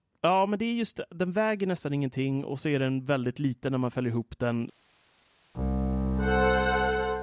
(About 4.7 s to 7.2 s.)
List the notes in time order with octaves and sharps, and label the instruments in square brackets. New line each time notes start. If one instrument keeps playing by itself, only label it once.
[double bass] C2
[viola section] A4 C5 F#5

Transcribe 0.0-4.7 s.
Ja, men det är just. Den väger nästan ingenting och så är den väldigt liten när man fäller ihop den